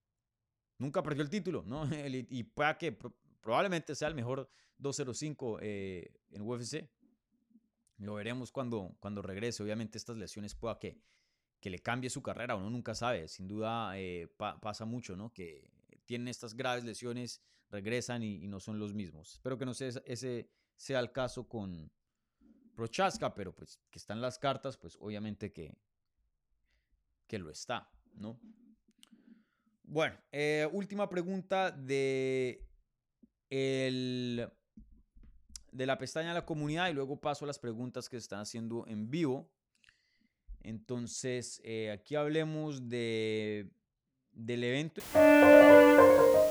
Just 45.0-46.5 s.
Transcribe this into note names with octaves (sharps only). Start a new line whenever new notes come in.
D4 C#5 D#5
C5 D5
D#5
D5
B4 C#5
A#4 C5
C#5
A#4 C5
D#5